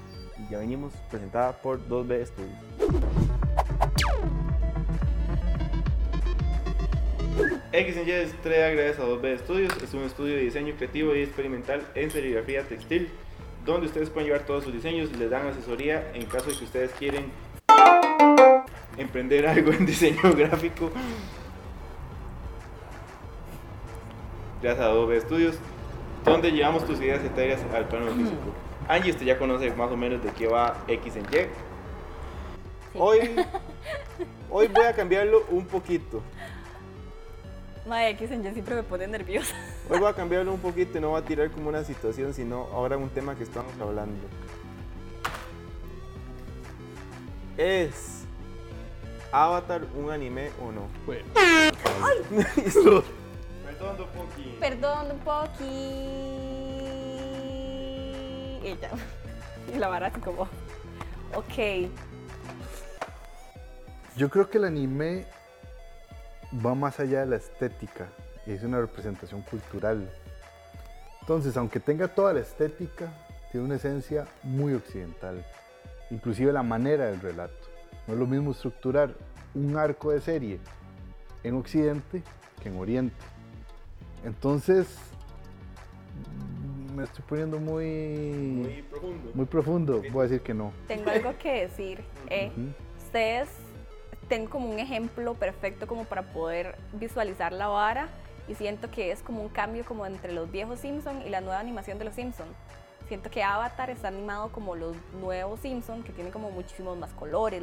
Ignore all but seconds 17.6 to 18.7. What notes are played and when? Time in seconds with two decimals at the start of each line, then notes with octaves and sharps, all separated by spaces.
17.69 A4
17.78 G4
17.86 F4
18.03 D#4
18.19 D4
18.38 C4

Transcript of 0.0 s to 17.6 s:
ya venimos, presentada por 2B Studios. X Y es traída gracias a 2B Studios. Es un estudio de diseño creativo y experimental en serigrafía textil, donde ustedes pueden llevar todos sus diseños, les dan asesoría en caso de que ustedes quieren